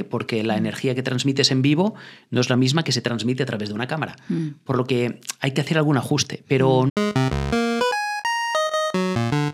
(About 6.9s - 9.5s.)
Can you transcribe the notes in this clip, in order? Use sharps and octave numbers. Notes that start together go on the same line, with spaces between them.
G#3
C3
C#2
A#3
B4
G#5
A#5
D#5
D#5
F#3
A#2
D3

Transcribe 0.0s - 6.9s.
Porque la mm. energía que transmites en vivo no es la misma que se transmite a través de una cámara. Mm. Por lo que hay que hacer algún ajuste, pero mm.